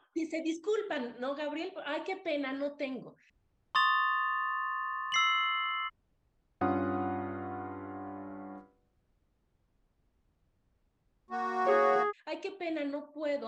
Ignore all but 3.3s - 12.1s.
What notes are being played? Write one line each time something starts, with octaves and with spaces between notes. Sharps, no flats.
C6 C#6 D#6 A6 F7
E6 C7 F#7
G2 C#4 F4 F#5 D#6
A#3 F#4
G#4 C#5